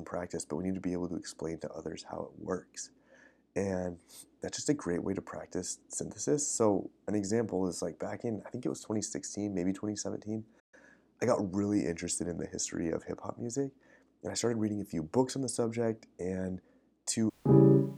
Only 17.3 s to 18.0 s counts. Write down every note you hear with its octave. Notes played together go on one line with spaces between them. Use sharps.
C#3 E3 G3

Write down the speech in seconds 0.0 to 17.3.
in practice, but we need to be able to explain to others how it works. And that's just a great way to practice synthesis. So, an example is like back in, I think it was 2016, maybe 2017, I got really interested in the history of hip hop music. And I started reading a few books on the subject. And to